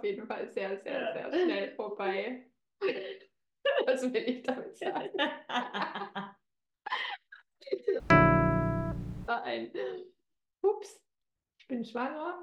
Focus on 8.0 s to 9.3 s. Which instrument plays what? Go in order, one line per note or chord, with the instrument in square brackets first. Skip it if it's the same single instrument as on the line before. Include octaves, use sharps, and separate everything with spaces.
[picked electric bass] A#1 D3 F#3 [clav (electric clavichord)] E4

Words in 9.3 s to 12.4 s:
ein Ups, ich bin schwanger